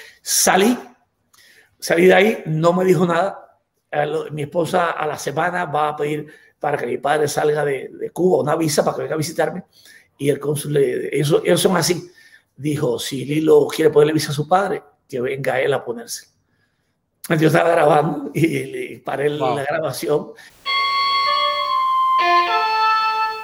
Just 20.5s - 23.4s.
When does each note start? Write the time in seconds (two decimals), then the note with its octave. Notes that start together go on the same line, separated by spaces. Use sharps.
20.66 C#6 C7
21.27 D5
21.59 C6
22.19 F4
22.49 A4 A5